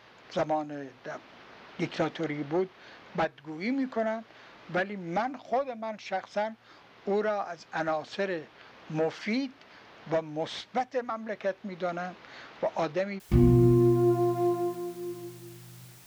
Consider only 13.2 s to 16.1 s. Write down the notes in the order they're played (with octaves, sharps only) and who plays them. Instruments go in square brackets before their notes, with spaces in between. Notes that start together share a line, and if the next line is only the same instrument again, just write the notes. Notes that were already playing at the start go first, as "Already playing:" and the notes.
[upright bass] B2 F3 [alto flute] F4